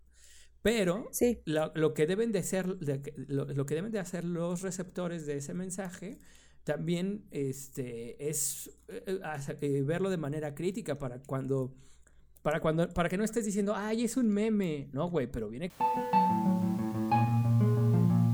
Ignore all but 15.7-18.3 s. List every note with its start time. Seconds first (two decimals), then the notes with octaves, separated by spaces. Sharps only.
15.80 B3 A5
15.97 B3
16.13 F#3 A5
16.30 A2
16.46 F#3
16.62 A2
16.79 A2
16.95 A2
17.11 A#2 G#5
17.27 A#2
17.45 A#2
17.61 G#3
17.77 A#2
17.93 F3
18.10 A#2